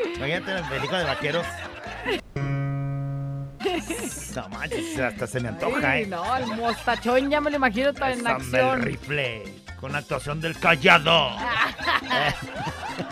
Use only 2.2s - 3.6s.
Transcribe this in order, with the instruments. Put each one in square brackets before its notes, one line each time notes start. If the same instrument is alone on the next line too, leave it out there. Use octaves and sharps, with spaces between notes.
[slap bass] C#3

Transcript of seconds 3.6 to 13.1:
No manches, hasta se me antoja, Ay, ¿eh? no, el mostachón ya me lo imagino todo en Bésame el acción. rifle. Con actuación del callado.